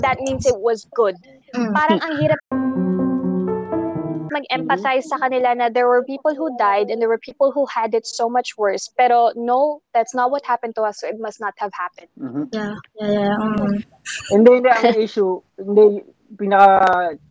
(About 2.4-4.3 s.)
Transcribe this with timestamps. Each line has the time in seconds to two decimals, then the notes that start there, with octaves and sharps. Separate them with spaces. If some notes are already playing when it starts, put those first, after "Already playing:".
2.52 C4
2.76 F#3
2.99 C4
3.23 F#3
3.48 A4
3.72 E4
3.95 D#3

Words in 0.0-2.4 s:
that means it was good. Mm. Parang ang hirap